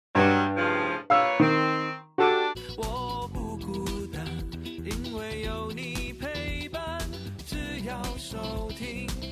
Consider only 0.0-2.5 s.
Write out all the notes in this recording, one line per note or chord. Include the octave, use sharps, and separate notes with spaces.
G2 F#3 G3
A2 C#3 F3
A#2 B4 C#5 F5 E6
D#3 C4
D4 F#4 G4 A4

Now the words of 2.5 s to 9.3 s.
我不孤单，因为有你陪伴。只要收听